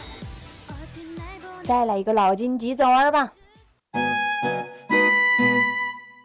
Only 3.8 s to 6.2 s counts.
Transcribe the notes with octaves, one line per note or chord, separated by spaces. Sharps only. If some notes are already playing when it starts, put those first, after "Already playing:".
G#2 D#3 B3 F#4 D#5 G#5
C#3 F#3 C#4 B4 D#5
G#3 D#4 F#4 B4 D#5 B5
B2 G#3 B3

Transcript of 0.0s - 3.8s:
再来一个脑筋急转弯吧。